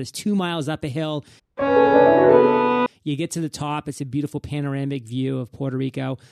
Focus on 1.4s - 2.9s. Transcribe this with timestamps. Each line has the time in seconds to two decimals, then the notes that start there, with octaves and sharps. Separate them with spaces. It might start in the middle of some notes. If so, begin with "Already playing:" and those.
1.59 C#4 C#5
1.67 B4
1.76 A4
1.85 B4
1.94 D4
2.06 E4
2.17 F#4
2.24 B4
2.29 B3 A4